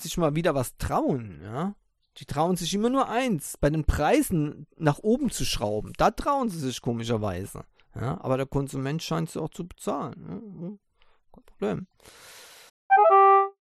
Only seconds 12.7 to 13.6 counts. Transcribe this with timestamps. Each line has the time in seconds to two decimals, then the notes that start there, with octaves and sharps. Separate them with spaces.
12.91 G5
12.97 G#4
13.04 E5
13.10 G4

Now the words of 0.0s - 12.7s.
sich mal wieder was trauen, ja. Die trauen sich immer nur eins, bei den Preisen nach oben zu schrauben. Da trauen sie sich komischerweise. Ja, aber der Konsument scheint sie auch zu bezahlen. Ja, kein Problem.